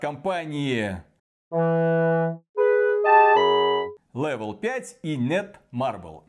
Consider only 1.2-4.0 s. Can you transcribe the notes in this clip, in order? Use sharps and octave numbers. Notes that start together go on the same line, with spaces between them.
E3
G#4 B4
G4 D#5 A5
F#2 B5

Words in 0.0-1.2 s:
компании